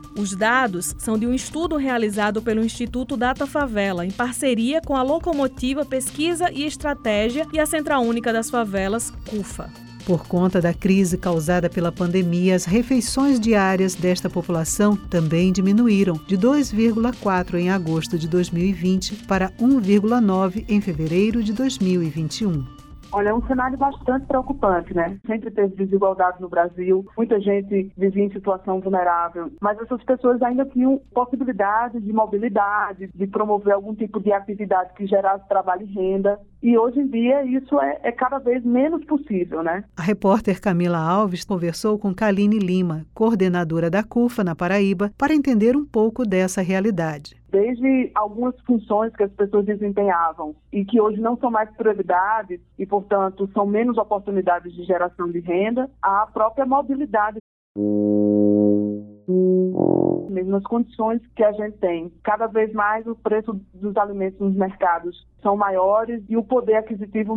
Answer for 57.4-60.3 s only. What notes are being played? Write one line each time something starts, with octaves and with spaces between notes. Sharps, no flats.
G#2
F#3
F1